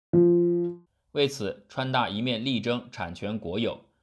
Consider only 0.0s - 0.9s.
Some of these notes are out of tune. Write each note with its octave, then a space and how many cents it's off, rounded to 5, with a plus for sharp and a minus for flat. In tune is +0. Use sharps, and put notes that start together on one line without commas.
F3 -10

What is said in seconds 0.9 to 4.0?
为此，川大一面力争产权国有，